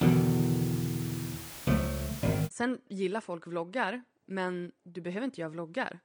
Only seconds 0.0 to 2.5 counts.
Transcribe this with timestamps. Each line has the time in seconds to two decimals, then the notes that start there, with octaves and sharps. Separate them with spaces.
0.01 E2 B2 D3 D#3
1.67 C#2 F3 A3
2.22 G#1 D#3